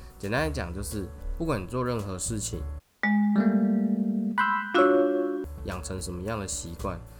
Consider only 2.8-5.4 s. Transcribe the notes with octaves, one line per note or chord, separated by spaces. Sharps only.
G#3
G3 A3 A#3
B5 C6 E6 F#6 G6
D4 F4 F#4 C#5 E6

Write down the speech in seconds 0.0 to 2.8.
简单来讲，就是不管你做任何事情，